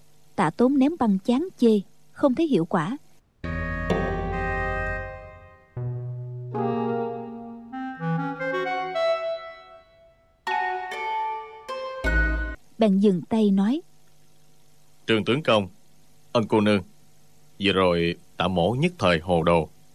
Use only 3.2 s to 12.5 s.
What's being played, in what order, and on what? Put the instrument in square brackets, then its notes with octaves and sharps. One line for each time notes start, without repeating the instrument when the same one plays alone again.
[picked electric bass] F#1 E2 [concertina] C#5 D#5
[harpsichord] F2 [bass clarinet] G4
[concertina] C5 D#5
[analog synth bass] B2
[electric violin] A#3 [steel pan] G4 G#4
[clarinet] C4
E3
C#4
C5
F#4
F#5
E5
[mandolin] F#4 [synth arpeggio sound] G#5 A5
[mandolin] A4 D5
C5
[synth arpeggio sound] A1 [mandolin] D#4 F#6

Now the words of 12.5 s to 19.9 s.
bèn dừng tay nói. Trương tướng công, ân cô nương vừa rồi tạ mổ nhất thời hồ đồ.